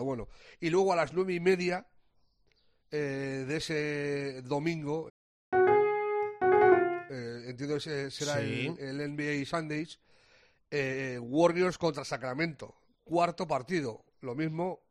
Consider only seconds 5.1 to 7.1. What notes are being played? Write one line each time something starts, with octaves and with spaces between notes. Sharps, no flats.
F#4
G#4
F#4
G#4
F#4
F4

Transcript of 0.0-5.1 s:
bueno. Y luego a las nueve y media eh, de ese domingo,